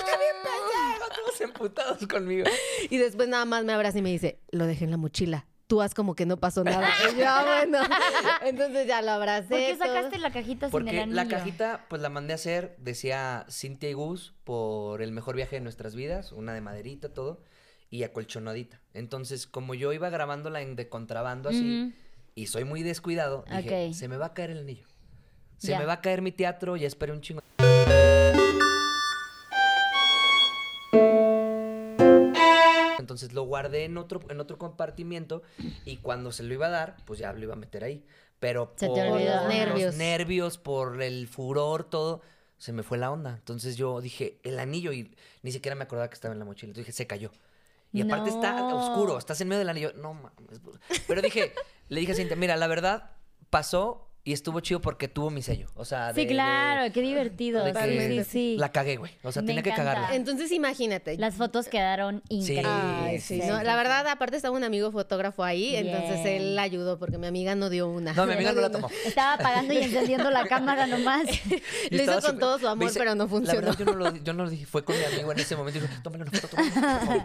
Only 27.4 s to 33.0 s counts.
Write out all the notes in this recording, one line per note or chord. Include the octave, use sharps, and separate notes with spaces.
C3 B4
E2 C#5
D4 G4
D6 F#6 A6
G5
C#6
A3
C4 F4 C5
E4